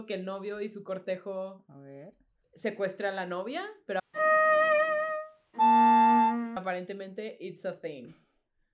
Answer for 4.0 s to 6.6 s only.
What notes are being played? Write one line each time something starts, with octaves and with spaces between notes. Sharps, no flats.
D#5
A#3 A5